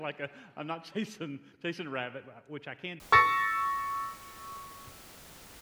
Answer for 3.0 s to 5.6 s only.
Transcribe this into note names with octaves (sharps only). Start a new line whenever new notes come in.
C#6 E6 A6 A#6 C#7